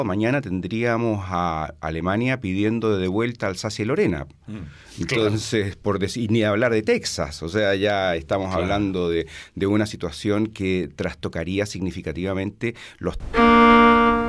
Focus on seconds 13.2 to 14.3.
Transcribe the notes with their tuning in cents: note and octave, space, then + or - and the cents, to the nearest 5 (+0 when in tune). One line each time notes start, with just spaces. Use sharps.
A#3 +0 D4 +15